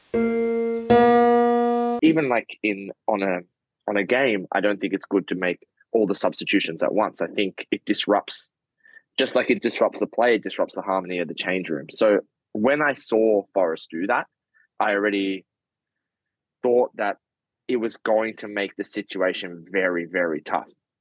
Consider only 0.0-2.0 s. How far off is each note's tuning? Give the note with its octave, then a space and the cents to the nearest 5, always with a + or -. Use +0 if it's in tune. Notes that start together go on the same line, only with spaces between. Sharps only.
A#3 -20
A#3 +40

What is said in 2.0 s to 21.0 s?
Even like in on a on a game, I don't think it's good to make all the substitutions at once. I think it disrupts just like it disrupts the play, it disrupts the harmony of the change room. So when I saw Forest do that, I already thought that it was going to make the situation very, very tough.